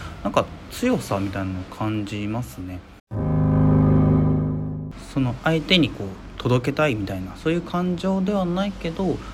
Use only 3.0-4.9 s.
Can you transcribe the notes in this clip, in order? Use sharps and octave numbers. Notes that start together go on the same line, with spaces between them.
G#1 D#2